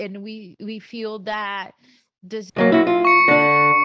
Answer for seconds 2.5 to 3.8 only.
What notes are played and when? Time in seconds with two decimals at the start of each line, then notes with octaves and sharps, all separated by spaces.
2.56 B1 F#3 A#3
2.72 E4 F#4
2.87 F4
3.05 C#6 C#7
3.28 D3 D4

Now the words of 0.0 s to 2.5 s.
and we we feel that this